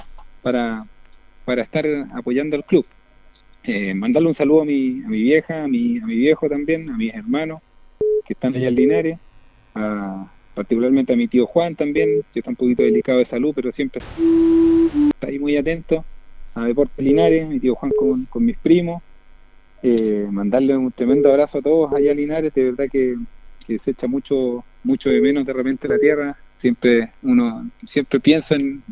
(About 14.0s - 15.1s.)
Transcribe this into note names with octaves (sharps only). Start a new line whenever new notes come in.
E4
D4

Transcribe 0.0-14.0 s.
para, para estar apoyando al club. Eh, mandarle un saludo a mi, a mi vieja, a mi, a mi viejo también, a mis hermanos que están allá en Linares, particularmente a mi tío Juan también, que está un poquito delicado de salud, pero siempre